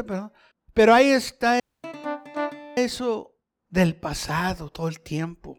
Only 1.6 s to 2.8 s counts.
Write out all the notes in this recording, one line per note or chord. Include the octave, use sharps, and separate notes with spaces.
E4
D4
C4 D4
D4
D4 E4
D4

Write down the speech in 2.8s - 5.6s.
eso del pasado todo el tiempo